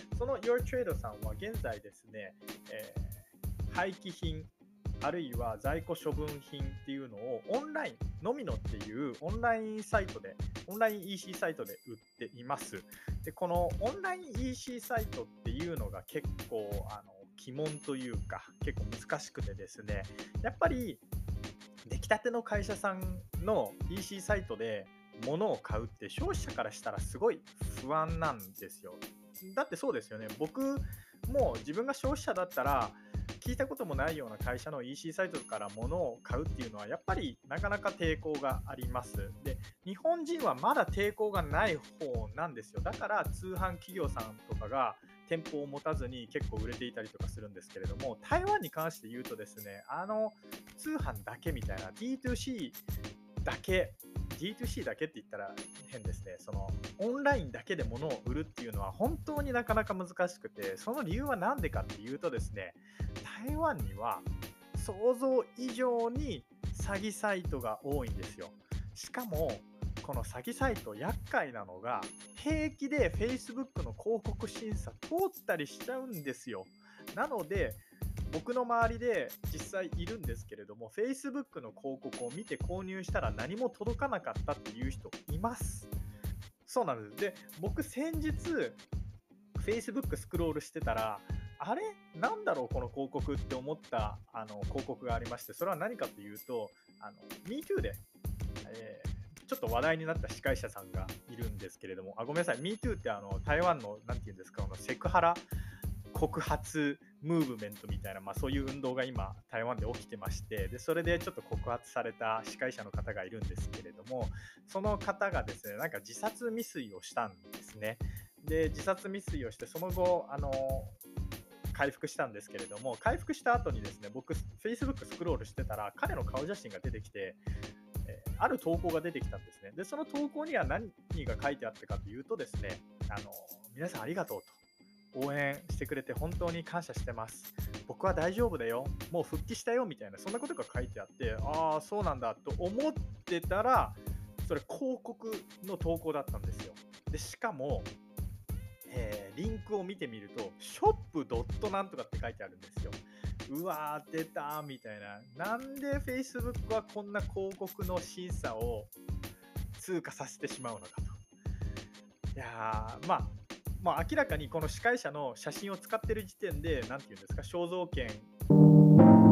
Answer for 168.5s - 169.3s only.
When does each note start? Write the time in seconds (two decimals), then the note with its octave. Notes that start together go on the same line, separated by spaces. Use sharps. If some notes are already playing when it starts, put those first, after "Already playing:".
Already playing: D#3 G3 D4
168.98 A2 F3 C4 D#4